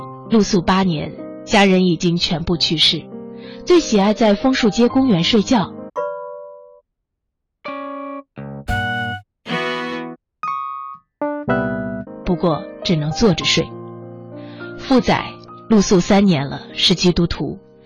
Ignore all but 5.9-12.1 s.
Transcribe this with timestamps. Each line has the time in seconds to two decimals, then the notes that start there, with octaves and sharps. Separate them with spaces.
5.96 B4 D5 B5 C#6
7.66 C#4 D5
8.38 C#2
8.68 G2 A#2 F#5
9.46 E3 B3 F#4
10.43 C#6 D#6
11.22 D4
11.48 C2 A#2 G3 B3 E5 F#6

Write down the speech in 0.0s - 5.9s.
露宿八年，家人已经全部去世，最喜爱在枫树街公园睡觉，